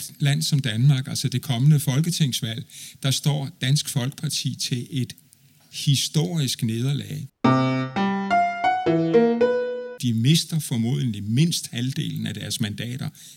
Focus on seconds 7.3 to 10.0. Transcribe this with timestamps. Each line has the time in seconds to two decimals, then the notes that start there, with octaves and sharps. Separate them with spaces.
7.44 C3
7.96 G3
8.31 F5
8.64 F#5
8.86 E3
9.14 A#3
9.41 B4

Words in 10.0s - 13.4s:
De mister formodentlig mindst halvdelen af deres mandater.